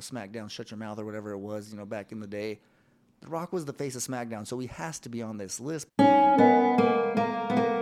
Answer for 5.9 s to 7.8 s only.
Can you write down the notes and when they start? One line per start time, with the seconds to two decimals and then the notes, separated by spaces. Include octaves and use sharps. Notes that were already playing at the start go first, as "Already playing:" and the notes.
5.99 C#4 D#4
6.37 B3 A#4 D#5 G#5
6.78 A#3 A#4
7.17 A#3 F5 A#5
7.50 B3
7.57 A#3 A#4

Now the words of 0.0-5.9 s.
SmackDown, Shut Your Mouth, or whatever it was, you know, back in the day. The Rock was the face of SmackDown, so he has to be on this list.